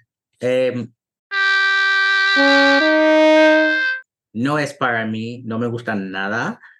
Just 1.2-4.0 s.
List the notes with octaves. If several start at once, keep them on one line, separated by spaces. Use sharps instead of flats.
G4
C#4
D#4
C5